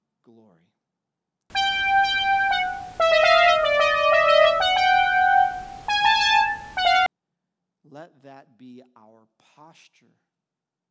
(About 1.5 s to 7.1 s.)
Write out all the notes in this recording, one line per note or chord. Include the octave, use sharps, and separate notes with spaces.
G5
G5
F#5
E5
D#5
F5
E5
D#5
D5
D#5
D#5
E5
D#5
E5
F#5
G5
G#5
A5
G#5
A5
F#5
F5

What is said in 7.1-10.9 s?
Let that be our posture